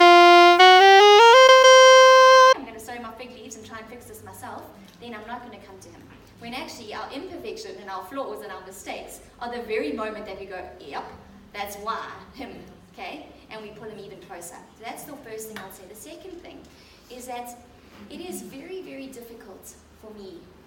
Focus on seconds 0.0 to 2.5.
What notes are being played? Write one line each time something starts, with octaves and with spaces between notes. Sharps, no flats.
F4
F#4
G4
G#4
A#4
C5
C5
C5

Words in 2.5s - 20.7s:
I'm going to sew my fig leaves and try and fix this myself. Then I'm not going to come to Him. When actually our imperfection and our flaws and our mistakes are the very moment that we go, yep, that's why Him. Okay? And we pull Him even closer. So that's the first thing I'll say. The second thing is that it is very, very difficult for me